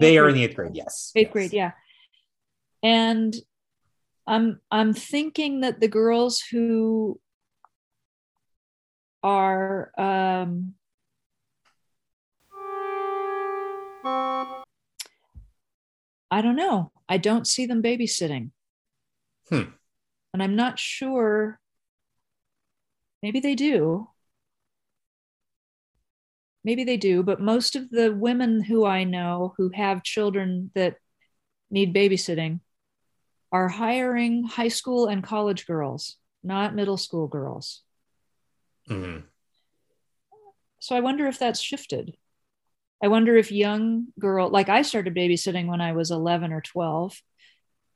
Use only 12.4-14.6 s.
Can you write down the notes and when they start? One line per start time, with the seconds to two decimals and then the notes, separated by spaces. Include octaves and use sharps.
12.53 G4 G#4 D6
14.05 C4 C#6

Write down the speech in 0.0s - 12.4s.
They are in the eighth grade. Yes. eighth Yes. grade, yeah. And I'm I'm thinking that the girls who are um